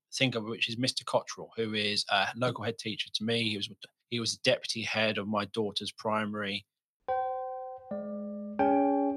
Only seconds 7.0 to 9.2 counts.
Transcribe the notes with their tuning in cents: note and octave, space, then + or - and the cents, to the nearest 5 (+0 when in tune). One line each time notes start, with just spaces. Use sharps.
C5 -20 G5 -40
G#3 +15 D5 +20
C#4 +30 G#4 -15 G5 +10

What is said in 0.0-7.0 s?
think of, which is Mr. Cottrell, who is a local head teacher to me. He was he was deputy head of my daughter's primary,